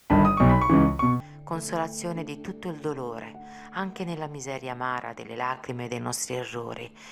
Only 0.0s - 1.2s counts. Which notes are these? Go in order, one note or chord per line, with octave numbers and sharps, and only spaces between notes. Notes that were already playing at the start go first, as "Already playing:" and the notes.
G1 G2 D#3 B5
D#6
B1 B2 C#6
B5
C#6
C#2 C#3 E3
B2 C#6